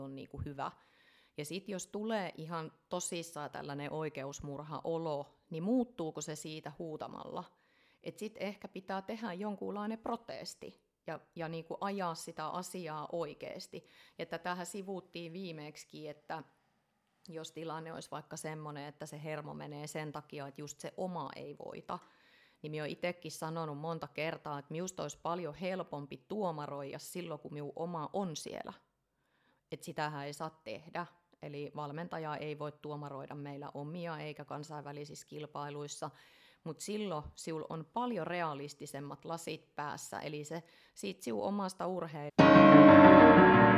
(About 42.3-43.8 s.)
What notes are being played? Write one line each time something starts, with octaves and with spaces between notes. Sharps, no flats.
G1 C#4 D#4
G1
D3
G2
B1
A#3
F#3
A#2